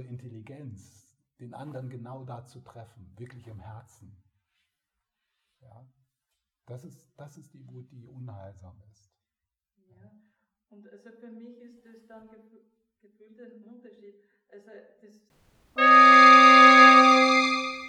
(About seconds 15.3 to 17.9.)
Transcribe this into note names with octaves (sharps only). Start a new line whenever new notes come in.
C4 C#5 D#5 D6 D#6 C7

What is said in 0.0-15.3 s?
Intelligenz den anderen genau da zu treffen, wirklich im Herzen. Ja, das ist, das ist die Wut, die unheilsam ist. Ja, und also für mich ist das dann gefühlt ein Unterschied. Also das